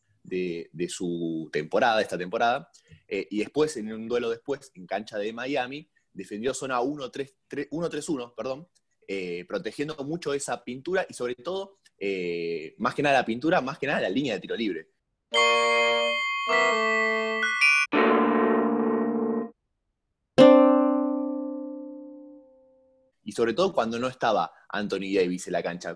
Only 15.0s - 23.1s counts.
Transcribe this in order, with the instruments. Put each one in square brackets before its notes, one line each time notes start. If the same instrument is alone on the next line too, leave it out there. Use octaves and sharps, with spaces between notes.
[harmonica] A#3 D5 [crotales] C#6 C7 G7
[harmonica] B3 A#4 E5 [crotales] D6 B6
[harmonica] A3
[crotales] F#6
D7 D#7 F7
[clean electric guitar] D3 A3 A#3
[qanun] C4 D4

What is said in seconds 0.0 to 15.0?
de, de su temporada, esta temporada. Eh, y después, en un duelo después, en cancha de Miami, defendió zona 1-3-1, perdón, eh, protegiendo mucho esa pintura y sobre todo, eh, más que nada la pintura, más que nada la línea de tiro libre.